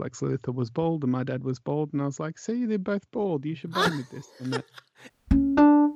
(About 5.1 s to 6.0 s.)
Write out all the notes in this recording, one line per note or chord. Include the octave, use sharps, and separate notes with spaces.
C#4
D4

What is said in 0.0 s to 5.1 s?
Lex Luthor was bald and my dad was bald, and I was like, "See, they're both bald. You should buy me this." And that